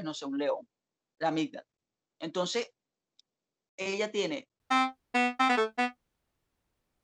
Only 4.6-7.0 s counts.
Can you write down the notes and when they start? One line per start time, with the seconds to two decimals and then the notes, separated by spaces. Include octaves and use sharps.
4.71 C4
5.14 B3
5.40 C4
5.49 B3
5.57 A3
5.78 B3